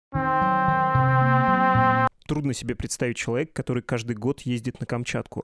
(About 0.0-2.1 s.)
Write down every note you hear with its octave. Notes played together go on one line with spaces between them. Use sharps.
D#3 C4
F#3
D#3
C3
A#3
F#3
A#2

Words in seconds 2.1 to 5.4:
трудно себе представить человека, который каждый год ездит на Камчатку.